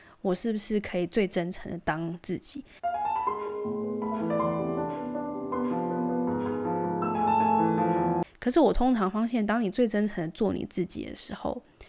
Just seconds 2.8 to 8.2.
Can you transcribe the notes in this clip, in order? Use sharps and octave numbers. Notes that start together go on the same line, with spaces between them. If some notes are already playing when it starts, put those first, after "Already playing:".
F5
G#5
A5
B5
G#3 C6
G#3
A2
B3
A3 B5
E5
E3
D5
E2 C6
C3
D4
B3
D4
C3
B3 C6
F3
B3
B3
G#2
G#2
F3
G#2
A3 E6
G#5
G#2
A5
A3 G#5
E3
F3
E2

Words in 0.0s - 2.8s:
我是不是可以最真诚的当自己。